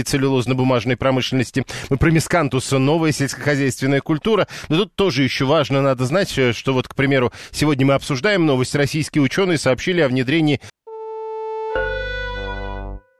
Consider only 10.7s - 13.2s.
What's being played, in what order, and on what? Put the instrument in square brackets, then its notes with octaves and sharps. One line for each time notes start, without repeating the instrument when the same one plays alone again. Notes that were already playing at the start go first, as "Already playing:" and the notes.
[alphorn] A4
[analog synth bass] G1 [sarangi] B4 [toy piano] C5
[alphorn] G2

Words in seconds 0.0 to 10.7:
целлюлозно-бумажной промышленности. Мы про мискантус, новая сельскохозяйственная культура. Но тут тоже еще важно, надо знать, э, что вот, к примеру, сегодня мы обсуждаем новость. Российские ученые сообщили о внедрении